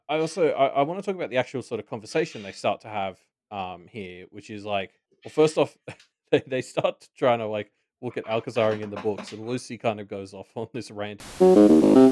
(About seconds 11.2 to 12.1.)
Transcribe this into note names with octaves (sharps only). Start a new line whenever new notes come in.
F#3
G#2
D#2
G#1
C3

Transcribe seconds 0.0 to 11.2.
I- also I, I want to talk about the actual sort of conversation they start to have um here, which is like, well, first off, they, they start trying to like look at Alcazaring in the books, and Lucy kind of goes off on this rant